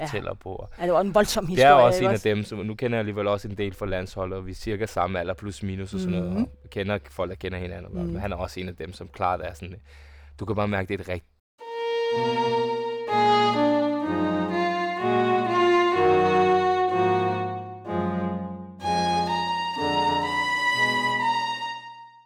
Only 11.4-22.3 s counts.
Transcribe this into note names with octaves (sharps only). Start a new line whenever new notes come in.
A#4
B2 A#3
A#2 G#3 G#4
D4
F#2 F3 G#3 D#4
F4
A#2 G#3 F#4
F4
F#2 D#3 F#3 F#4
G#2 F3 A#3 F#4
F#2 F3 G#3
F2 F3 G#3 G#5
A#5
F2 D3 G#3 A#5
B5
B2 G#3
A#5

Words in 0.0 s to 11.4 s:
fortæller på. Og Ja, det var en voldsom Det historie. er også en af dem, som nu kender jeg alligevel også en del fra landsholdet, og vi er cirka samme alder, plus minus og sådan noget, Mhm. og kender folk, der kender hinanden. Mhm. Men han er også en af dem, som klart er sådan, du kan bare mærke, det er et rigt,